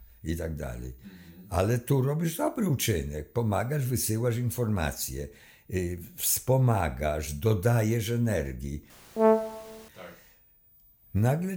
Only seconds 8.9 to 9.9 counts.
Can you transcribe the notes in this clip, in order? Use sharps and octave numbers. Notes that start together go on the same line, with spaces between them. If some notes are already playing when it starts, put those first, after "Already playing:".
A3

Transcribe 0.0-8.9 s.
i tak dalej. Ale tu robisz dobry uczynek, pomagasz, wysyłasz informacje, y, wspomagasz, dodajesz energii.